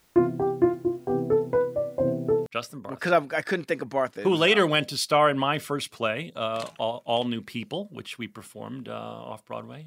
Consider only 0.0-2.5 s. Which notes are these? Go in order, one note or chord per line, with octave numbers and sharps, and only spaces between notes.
C3 E3 B3 F4
G4
F4
F4
C3 E3 B3 G4
A4
B4
D5
C3 E3 B3 C5
A4